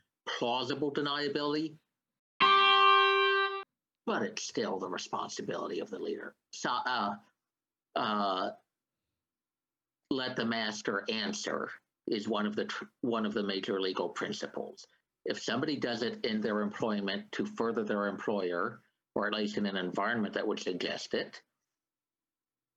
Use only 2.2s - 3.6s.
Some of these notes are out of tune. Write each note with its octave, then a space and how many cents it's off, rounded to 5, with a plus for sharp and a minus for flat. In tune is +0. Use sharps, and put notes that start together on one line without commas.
G4 +0 C6 +45